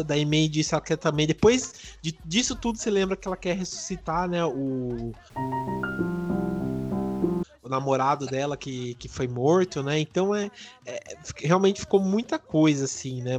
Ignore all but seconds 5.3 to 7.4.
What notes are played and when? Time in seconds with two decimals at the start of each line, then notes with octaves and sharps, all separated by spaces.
5.36 C3 A#5
5.52 A#5
5.67 C2 A#5
5.83 F6
5.99 F3
6.30 C2
6.60 C3
6.92 C2
7.22 F3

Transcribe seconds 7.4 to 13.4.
o namorado dela que, que foi morto, né? Então é, é realmente ficou muita coisa assim, né?